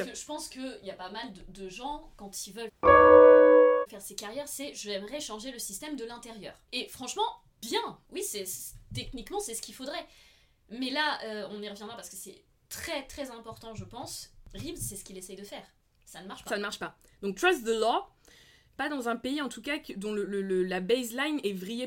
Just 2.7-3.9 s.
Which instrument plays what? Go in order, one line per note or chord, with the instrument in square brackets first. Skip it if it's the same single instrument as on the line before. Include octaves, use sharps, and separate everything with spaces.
[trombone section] D#4 B4 [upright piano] C#5 C#6 D6